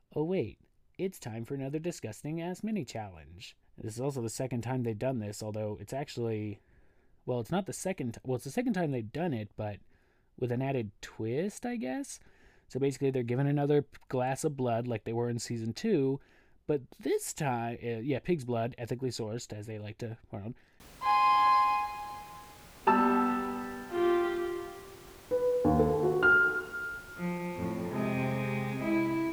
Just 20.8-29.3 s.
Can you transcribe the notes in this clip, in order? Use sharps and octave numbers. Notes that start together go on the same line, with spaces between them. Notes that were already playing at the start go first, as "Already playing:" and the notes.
G#5 C6
G3 B3 A5 E6
F4 G4
B4
D#2
A4
F#4
F6
F3
F2 A2
C3 G#3
E4